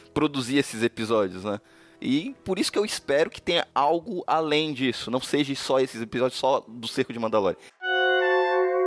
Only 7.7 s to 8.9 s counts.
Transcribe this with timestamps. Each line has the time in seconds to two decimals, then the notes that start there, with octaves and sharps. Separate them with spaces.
7.83 F#4 C5 F5 F#5
8.21 A5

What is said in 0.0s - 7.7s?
produzir esses episódios, né? E por isso que eu espero que tenha algo além disso. Não seja só esses episódios só do Cerco de Mandalorian.